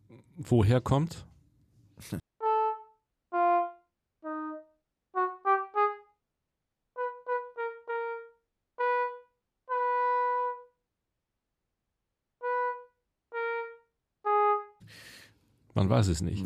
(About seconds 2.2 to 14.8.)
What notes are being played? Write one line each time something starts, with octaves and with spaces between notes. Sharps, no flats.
A4
F4
D#4
F#4
G4
G#4
B4
B4
A#4
A#4
B4
B4
B4
A#4
G#4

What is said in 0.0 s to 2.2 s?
woher kommt?